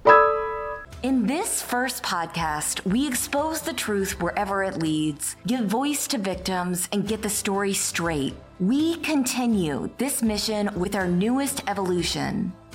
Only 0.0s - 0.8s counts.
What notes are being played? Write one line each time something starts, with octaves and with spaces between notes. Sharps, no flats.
A4 D5 B5 D#6 E6 G#6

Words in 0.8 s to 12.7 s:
In this first podcast, we expose the truth wherever it leads, give voice to victims, and get the story straight. We continue this mission with our newest evolution